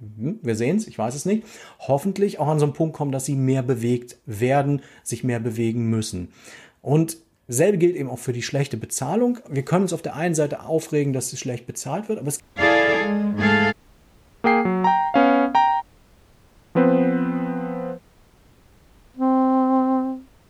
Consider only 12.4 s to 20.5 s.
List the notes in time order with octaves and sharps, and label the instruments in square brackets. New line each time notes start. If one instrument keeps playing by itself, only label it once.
[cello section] E4 G#4 A4 D5 F5
G#3
G#2 A3 G#4 A4 F5
[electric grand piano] A#3 G#4 G5 C7
F#3
G5 A#5
B3 C#4 F5
G5 A#5
F3 B3 C4 B4 C5
[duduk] C4